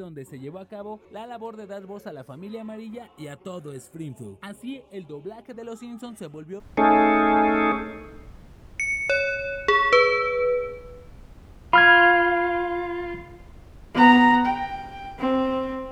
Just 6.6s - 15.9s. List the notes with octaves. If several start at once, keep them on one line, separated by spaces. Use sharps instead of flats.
A3 C#4 D#4 G#4 A4
C#7
C#5
G#4
B4
F4 B5 F6 G#6
B3 A#5
G5
C4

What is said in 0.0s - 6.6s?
donde se llevó a cabo la labor de dar voz a la familia amarilla y a todo Springfield. Así, el doblaje de Los Simpsons se volvió